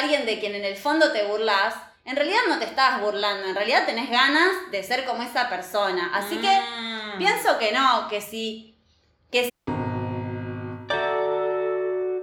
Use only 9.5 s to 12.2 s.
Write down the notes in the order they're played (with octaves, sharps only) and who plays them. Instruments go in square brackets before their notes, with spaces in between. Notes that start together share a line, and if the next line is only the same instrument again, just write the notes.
[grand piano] G#1 B2 A#5
[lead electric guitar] F#4 D5 [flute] A4 [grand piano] E5 A#5 G6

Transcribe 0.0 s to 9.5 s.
alguien de quien en el fondo te burlas, en realidad no te estás burlando, en realidad tenés ganas de ser como esa persona. Así que Mm. pienso que no, que si, que